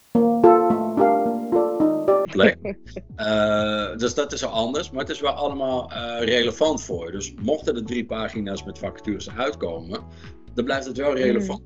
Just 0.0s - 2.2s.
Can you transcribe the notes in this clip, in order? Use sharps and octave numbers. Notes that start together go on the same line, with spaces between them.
A#3
F4 A4
A3
D4 G4 A#4 F5
A#3
F4 A4 D5
D#4
G4 D5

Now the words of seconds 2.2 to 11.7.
plek. uh, dus dat is al anders, maar het is wel allemaal uh, relevant voor. Dus mochten er drie pagina's met vacatures uitkomen, dan blijft het wel relevant.